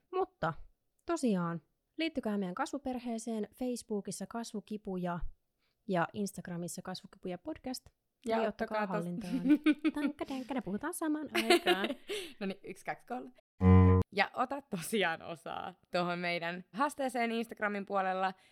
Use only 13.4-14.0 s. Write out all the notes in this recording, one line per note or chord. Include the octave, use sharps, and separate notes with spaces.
F#2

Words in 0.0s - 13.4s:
Mutta tosiaan, liittykää meidän kasvuperheeseen Facebookissa kasvukipuja ja Instagramissa kasvukipuja podcast. Ja Ja ottakaa ottakaa hallintaan. Tankka, ne puhutaan samaan aikaan. No niin, yksi, kaksi, kolme.